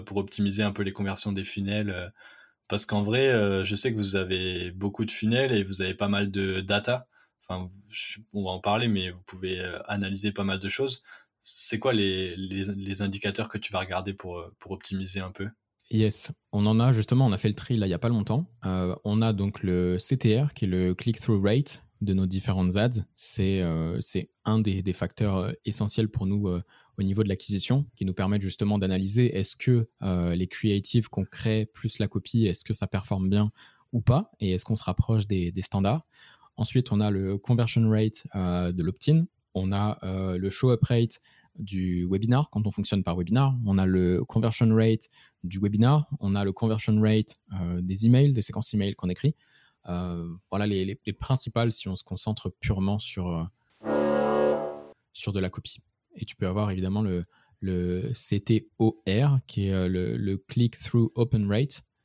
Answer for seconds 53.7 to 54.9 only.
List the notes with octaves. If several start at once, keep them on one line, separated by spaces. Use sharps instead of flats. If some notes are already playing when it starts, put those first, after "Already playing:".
D2 A2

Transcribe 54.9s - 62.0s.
sur de la copie. Et tu peux avoir évidemment le le CTOR qui est le, le click-through open rate